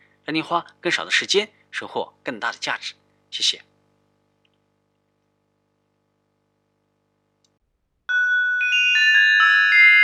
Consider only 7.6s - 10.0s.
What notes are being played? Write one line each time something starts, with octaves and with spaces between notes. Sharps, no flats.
F#6
D#7
F7
A6
G#6
E6
C7